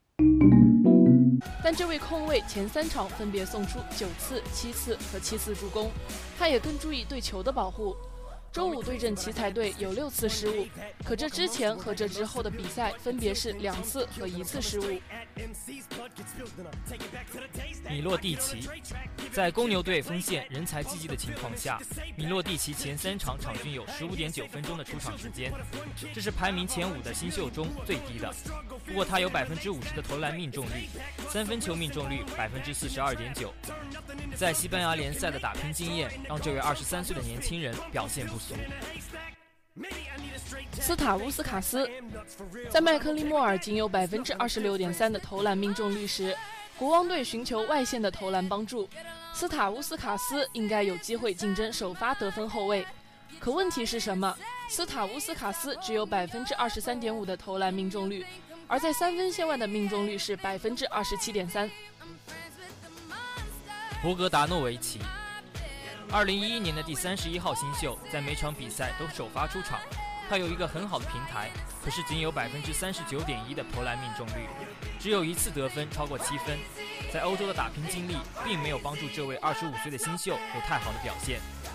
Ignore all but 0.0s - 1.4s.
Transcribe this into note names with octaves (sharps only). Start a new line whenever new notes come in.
C2 D#4
B2 G3 D4
A#3
C#3
F#3 B3 E4
C3 B3